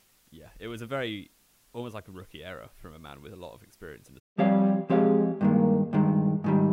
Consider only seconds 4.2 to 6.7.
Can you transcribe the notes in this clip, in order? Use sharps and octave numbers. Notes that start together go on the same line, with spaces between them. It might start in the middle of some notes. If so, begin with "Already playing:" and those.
F3 G3 C4 G4 C#5 F5
F3 G#3 C4 G4 C#5 F5
G2 D#3 G#3 A#3
G2 D#3 G#3
G#2 D#3 G3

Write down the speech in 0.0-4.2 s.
yeah, it was a very almost like a rookie error from a man with a lot of experience in the